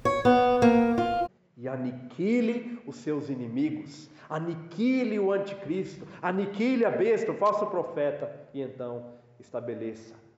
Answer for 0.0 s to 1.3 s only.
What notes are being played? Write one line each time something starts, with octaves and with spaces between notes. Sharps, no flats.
C#5
B3
A#3
F4